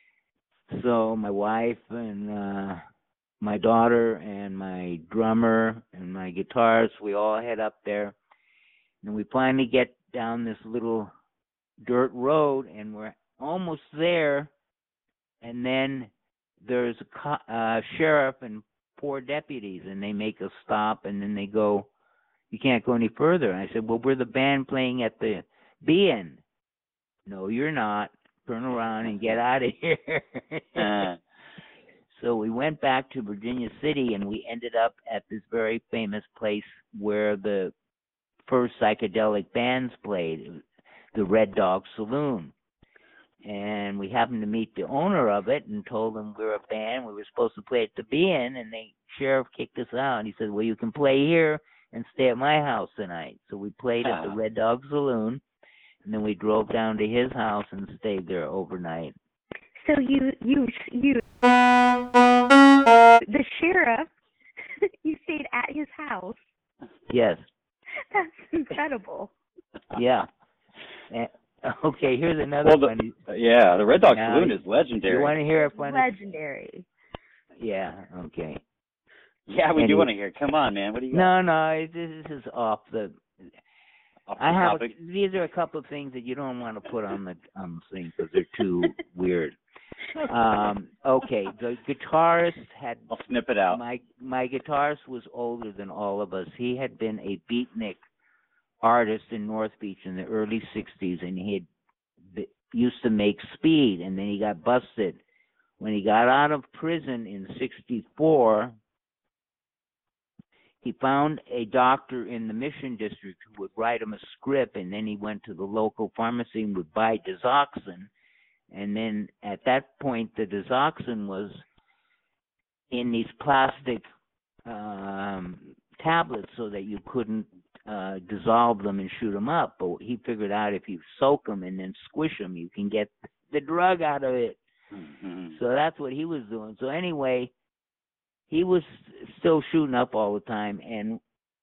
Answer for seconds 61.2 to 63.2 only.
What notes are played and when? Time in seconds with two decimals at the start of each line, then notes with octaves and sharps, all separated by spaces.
61.43 B3
62.14 B3
62.50 C#4
62.86 A#3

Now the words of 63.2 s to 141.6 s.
the sheriff you stayed at his house. Yes, That's incredible. yeah. And, okay, here's another Well, the- funny. yeah, the Red Dog Now, Saloon is legendary. You want to hear a funny? Legendary. Yeah. Okay. Yeah, we do want to hear. Come on, man. What do you got? No, no, this is off the. I have. topic. These are a couple of things that you don't want to put on the on the thing because they're too weird. Um. Okay. The guitarist had. I'll snip it out. My my guitarist was older than all of us. He had been a beatnik artist in North Beach in the early '60s, and he had used to make speed, and then he got busted. When he got out of prison in '64, he found a doctor in the Mission District who would write him a script, and then he went to the local pharmacy and would buy Desoxyn. And then at that point, the Desoxyn was in these plastic um, tablets so that you couldn't uh, dissolve them and shoot them up. But he figured out if you soak them and then squish them, you can get the drug out of it. Mhm. So that's what he was doing. So anyway, he was still shooting up all the time. And